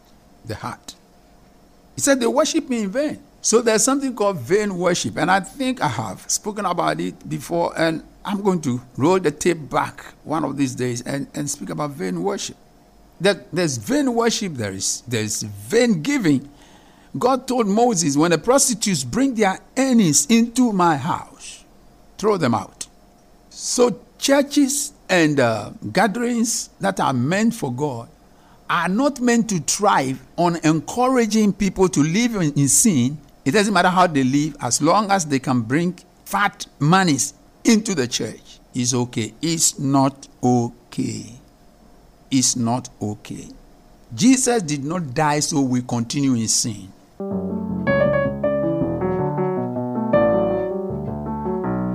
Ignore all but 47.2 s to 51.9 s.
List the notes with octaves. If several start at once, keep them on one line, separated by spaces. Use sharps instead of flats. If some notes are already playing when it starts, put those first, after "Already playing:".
Already playing: G3
F#2
A3
F#1
C#2 C#5
D5
C#2
C#5
C#2
C#3 D5
E3
E1
F#3
D3
F#3
B2
B2
A3
A1 D5
F#3
F#3
G3
D2
D2
A3
F#3
B1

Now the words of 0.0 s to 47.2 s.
the heart. He said, They worship me in vain. So there's something called vain worship, and I think I have spoken about it before, and I'm going to roll the tape back one of these days and, and speak about vain worship. That there's vain worship, there is there's vain giving. God told Moses, when the prostitutes bring their earnings into my house, throw them out. So churches and uh, gatherings that are meant for God are not meant to thrive on encouraging people to live in, in sin. It doesn't matter how they live, as long as they can bring fat monies into the church. It's okay. It's not okay. It's not okay. Jesus did not die so we continue in sin.